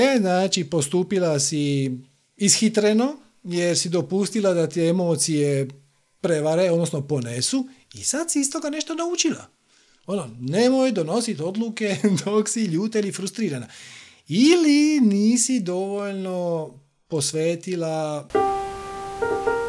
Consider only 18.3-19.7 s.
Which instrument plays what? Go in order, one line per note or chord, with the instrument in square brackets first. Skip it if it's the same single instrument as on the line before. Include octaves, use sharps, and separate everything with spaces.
[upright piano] G4
A#4
G4
A#4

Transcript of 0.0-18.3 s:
znači postupila si ishitreno jer si dopustila da te emocije prevare, odnosno ponesu i sad si iz toga nešto naučila. Ono, nemoj donositi odluke dok si ljuta ili frustrirana ili nisi dovoljno posvetila